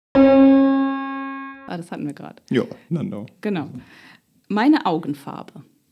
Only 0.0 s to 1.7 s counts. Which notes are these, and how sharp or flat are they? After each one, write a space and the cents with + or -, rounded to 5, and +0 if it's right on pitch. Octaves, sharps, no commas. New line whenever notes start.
C#4 -40